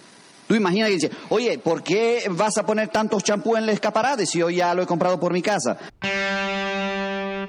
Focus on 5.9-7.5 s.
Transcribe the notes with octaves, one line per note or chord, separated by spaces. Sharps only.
G3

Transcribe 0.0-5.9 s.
Tú imaginas que dice, oye, ¿por qué vas a poner tantos champú en el escaparate si yo ya lo he comprado por mi casa?